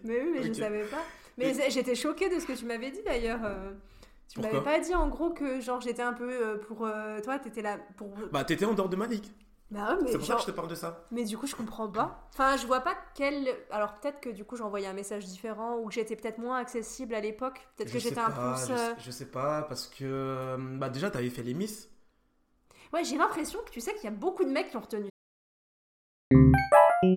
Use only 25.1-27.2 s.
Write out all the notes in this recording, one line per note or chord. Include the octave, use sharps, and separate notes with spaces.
D2 C3
G5 C#7
D5 E5 G#5 A5 B5
F5
F#3